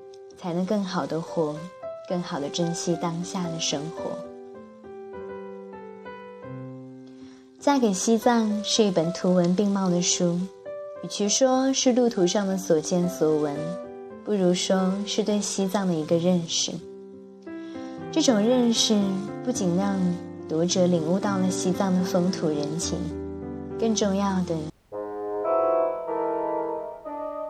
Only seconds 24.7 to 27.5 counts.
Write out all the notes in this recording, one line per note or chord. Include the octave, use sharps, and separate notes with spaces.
G#2
F3 A3 D#4 E4 F#4 B4
E3 G#3 A3 D#4 A#4
D4 D#5